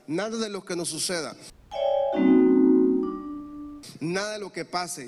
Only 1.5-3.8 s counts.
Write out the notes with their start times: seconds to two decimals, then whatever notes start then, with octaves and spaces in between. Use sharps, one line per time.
1.71 C#5 D5 E5 G5 G#5
2.13 G3 A#3 C4 C#4 D#4 F#4
3.03 D4